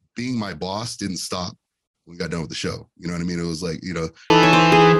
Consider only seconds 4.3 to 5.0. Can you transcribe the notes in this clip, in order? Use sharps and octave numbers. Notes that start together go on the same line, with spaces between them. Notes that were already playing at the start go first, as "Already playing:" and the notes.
Already playing: E3 D#4 A4
C#5
C5
G#4